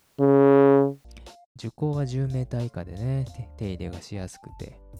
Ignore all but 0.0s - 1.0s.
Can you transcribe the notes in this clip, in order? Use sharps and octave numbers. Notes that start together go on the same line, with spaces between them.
C#3